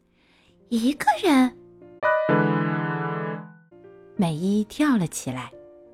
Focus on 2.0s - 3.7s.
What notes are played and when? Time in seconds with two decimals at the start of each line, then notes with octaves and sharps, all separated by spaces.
2.03 D5 D#5 B5 F#6
2.29 D3 E3 G#3 B4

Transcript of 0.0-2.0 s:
一个人，